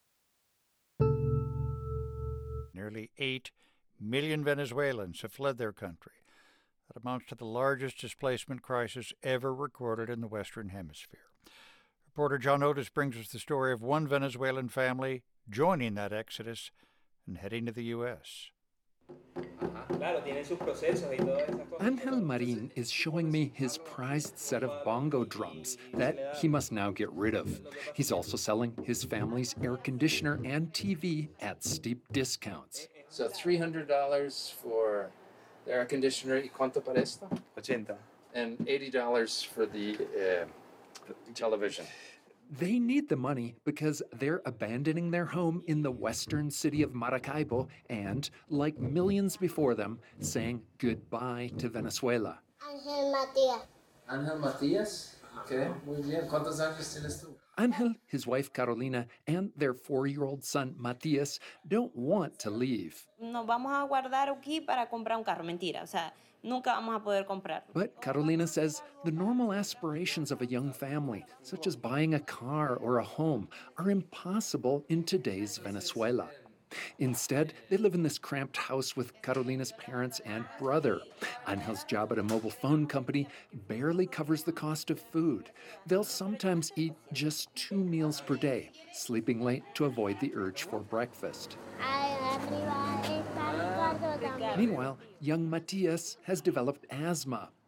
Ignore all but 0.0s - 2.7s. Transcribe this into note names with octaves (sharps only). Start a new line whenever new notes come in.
D2 A#2 C#3 A4 E6